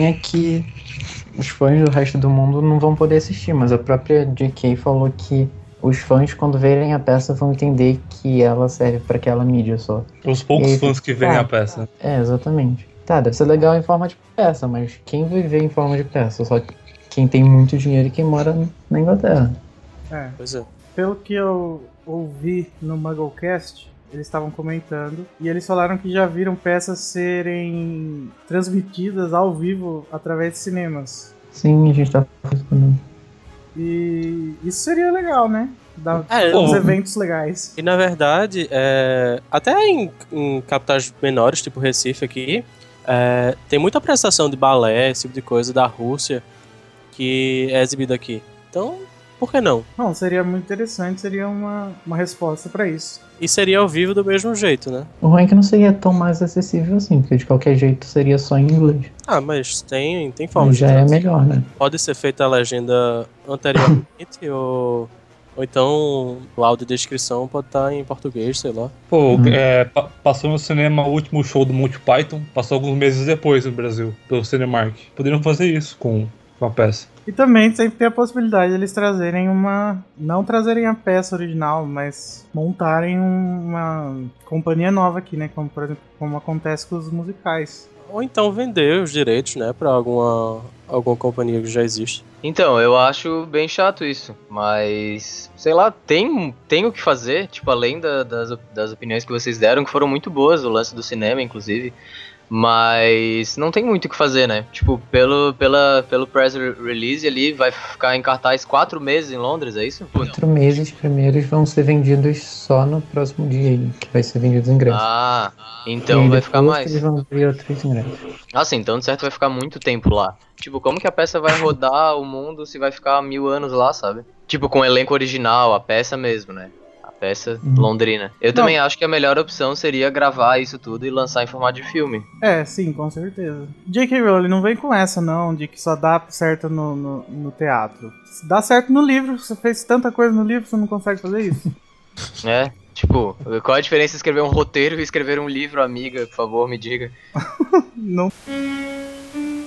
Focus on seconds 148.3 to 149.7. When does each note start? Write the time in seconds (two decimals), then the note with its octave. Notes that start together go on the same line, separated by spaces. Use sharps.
148.48 C#4
149.33 D4